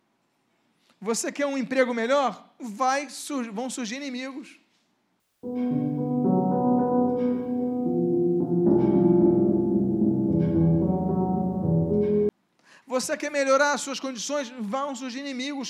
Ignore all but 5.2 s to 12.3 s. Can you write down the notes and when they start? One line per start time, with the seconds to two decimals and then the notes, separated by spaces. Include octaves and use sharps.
5.43 B3
5.71 D3
5.97 B3
6.24 F#3
6.51 B3
6.78 B3
7.05 B3
7.32 B3
7.59 B3
7.86 F3
8.13 F3
8.40 F3
8.66 C2
8.94 F3
9.20 C2
9.47 C2
9.75 C2
10.01 C2
10.28 E2
10.55 E2
10.81 F#3
11.09 F#3
11.35 F#3
11.62 E2
11.89 G#3